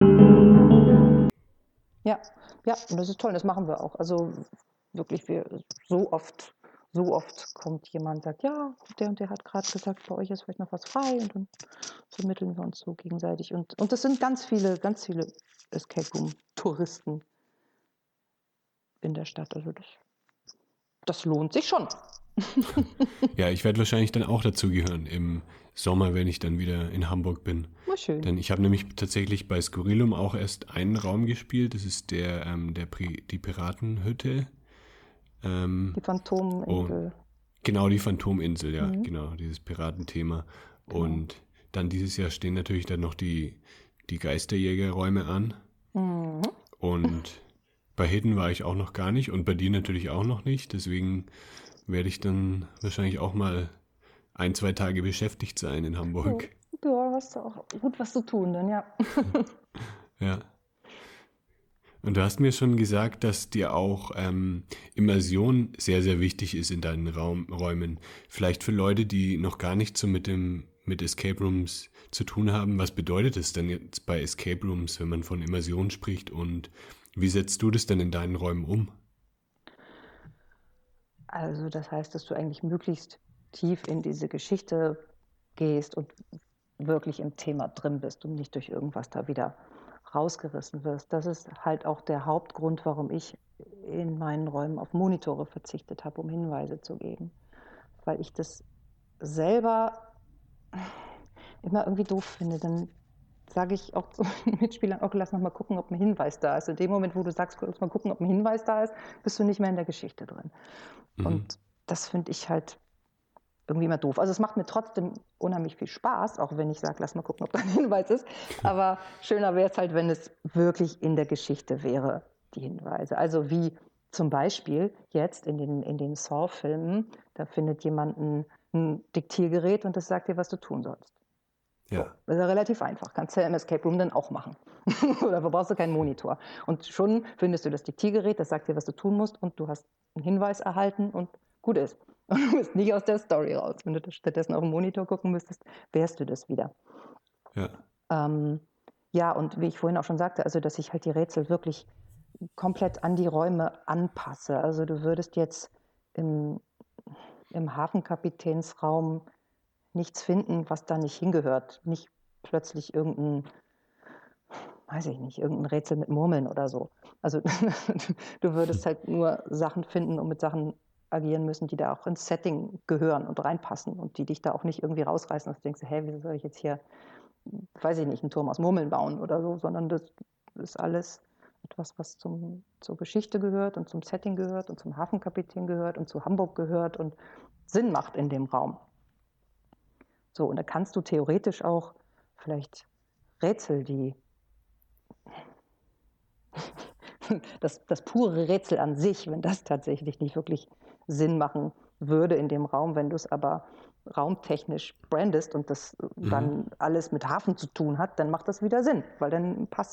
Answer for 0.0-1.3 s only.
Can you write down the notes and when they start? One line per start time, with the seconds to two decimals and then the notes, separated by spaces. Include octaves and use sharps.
0.01 D2 G3
0.19 D3 G3 G#3 B3
0.37 D2 G#3
0.54 D3 G3 B3
0.71 D2 A3
0.87 D3 G3 B3